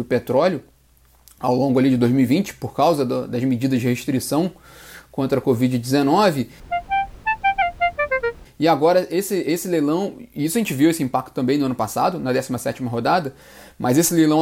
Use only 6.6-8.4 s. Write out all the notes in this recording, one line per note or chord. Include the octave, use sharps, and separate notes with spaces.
F5
G5
A5
G5
G5
F5
F5
D5
C5
A#4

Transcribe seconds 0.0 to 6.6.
petróleo ao longo ali de 2020 por causa do, das medidas de restrição contra a Covid-19